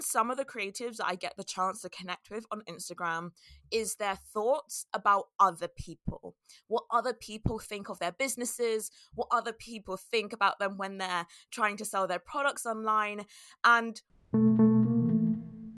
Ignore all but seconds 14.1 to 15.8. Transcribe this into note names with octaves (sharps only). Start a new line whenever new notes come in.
B2 A3
B2
A3
B2
C3 A#3
E3
A3